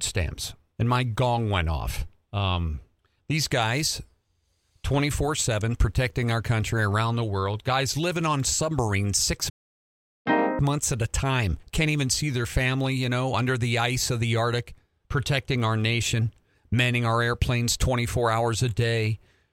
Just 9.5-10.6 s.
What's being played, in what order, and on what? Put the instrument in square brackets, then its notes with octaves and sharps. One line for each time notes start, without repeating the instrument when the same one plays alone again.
[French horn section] G3 G#3 A#3 [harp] C4 D#4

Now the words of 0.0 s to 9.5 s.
stamps. And my gong went off. Um, these guys, 24 7, protecting our country around the world. Guys living on submarines six